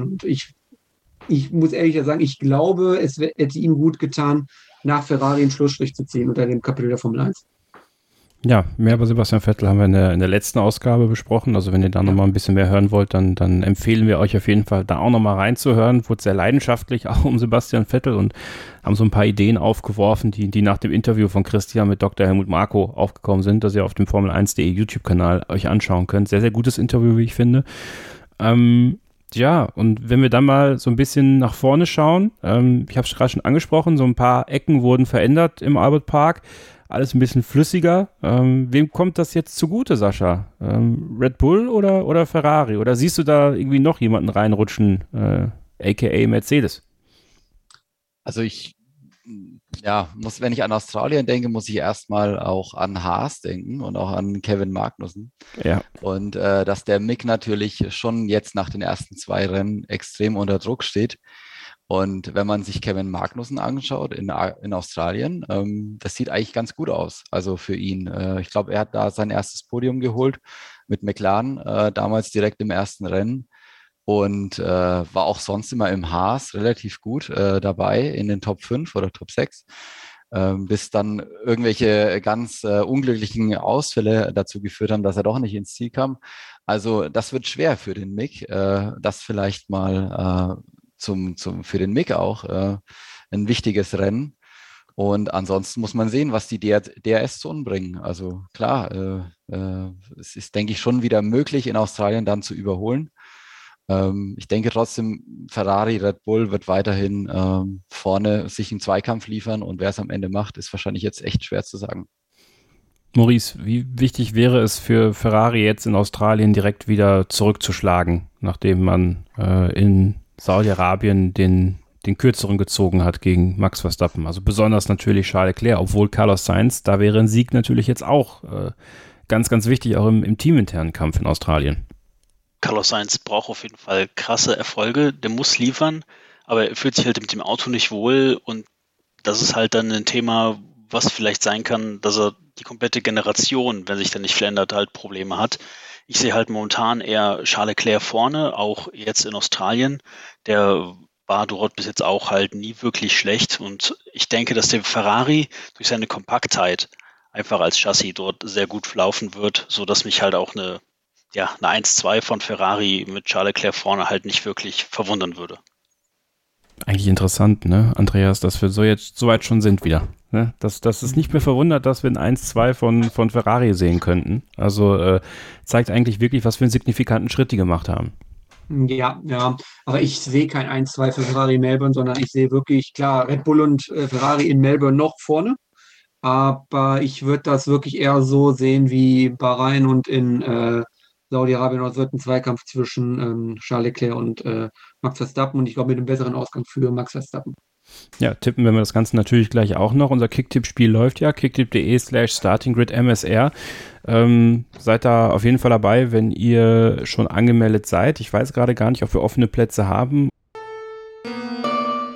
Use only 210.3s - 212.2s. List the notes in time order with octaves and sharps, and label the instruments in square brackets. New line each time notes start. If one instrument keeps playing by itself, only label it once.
[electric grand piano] A4
A#3 B3
[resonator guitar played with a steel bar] D5